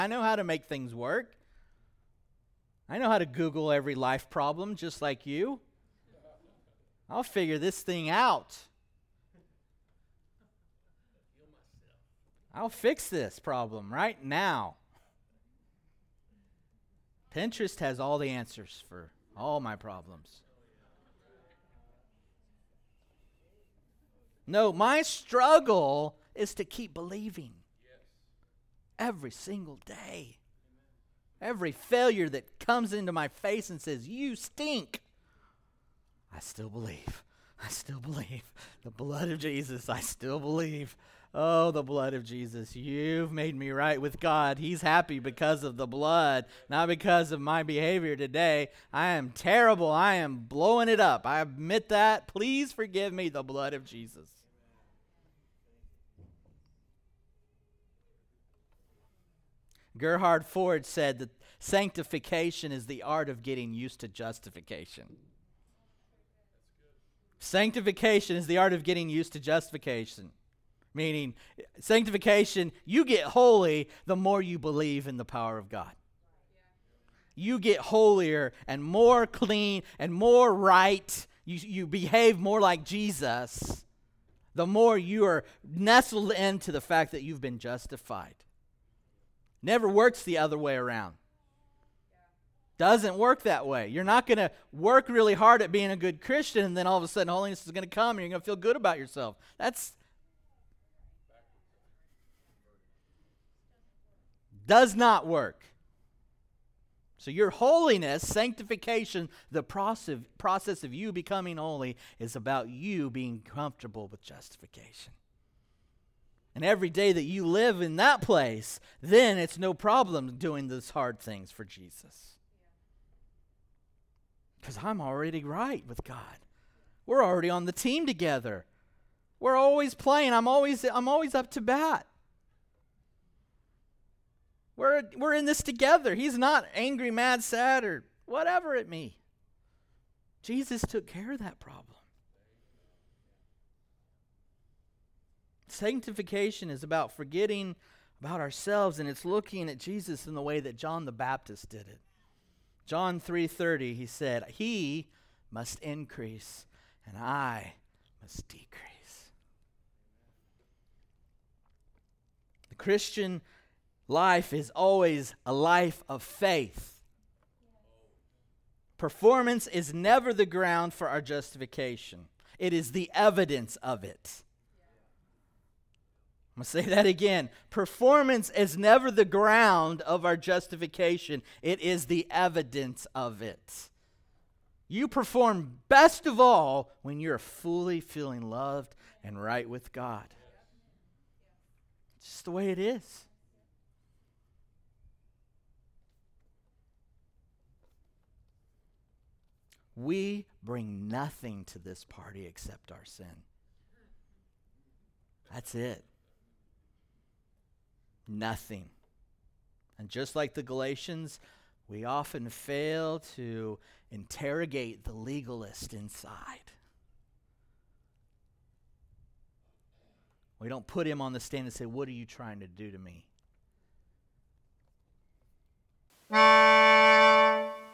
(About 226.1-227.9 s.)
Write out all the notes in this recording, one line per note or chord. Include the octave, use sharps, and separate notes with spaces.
A3 D5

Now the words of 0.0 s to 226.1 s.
I know how to make things work. I know how to Google every life problem just like you. I'll figure this thing out. I'll fix this problem right now. Pinterest has all the answers for all my problems. No, my struggle is to keep believing every single day. Every failure that comes into my face and says, You stink, I still believe. I still believe. The blood of Jesus, I still believe. Oh, the blood of Jesus. You've made me right with God. He's happy because of the blood, not because of my behavior today. I am terrible. I am blowing it up. I admit that. Please forgive me, the blood of Jesus. Gerhard Forde said that sanctification is the art of getting used to justification. Sanctification is the art of getting used to justification. Meaning, sanctification, you get holy the more you believe in the power of God. You get holier and more clean and more right. You, you behave more like Jesus the more you are nestled into the fact that you've been justified. Never works the other way around. Doesn't work that way. You're not going to work really hard at being a good Christian and then all of a sudden holiness is going to come and you're going to feel good about yourself. That's does not work. So, your holiness, sanctification, the process, of you becoming holy is about you being comfortable with justification. And every day that you live in that place, then it's no problem doing those hard things for Jesus. Because I'm already right with God. We're already on the team together. We're always playing. I'm always I'm always up to bat. We're we're in this together. He's not angry, mad, sad, or whatever at me. Jesus took care of that problem. Sanctification is about forgetting about ourselves and it's looking at Jesus in the way that John the Baptist did it. John 3:30 he said, "He must increase and I must decrease." The Christian life is always a life of faith. Performance is never the ground for our justification. It is the evidence of it. I'm going to say that again. Performance is never the ground of our justification, it is the evidence of it. You perform best of all when you're fully feeling loved and right with God. It's just the way it is. We bring nothing to this party except our sin. That's it nothing. And just like the Galatians, we often fail to interrogate the legalist inside. We don't put him on the stand and say, What are you trying to do to me?